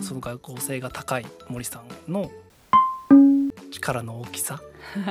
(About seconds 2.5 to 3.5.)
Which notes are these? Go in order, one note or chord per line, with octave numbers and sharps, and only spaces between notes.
C6
C#4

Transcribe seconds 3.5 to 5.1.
力の大きさ？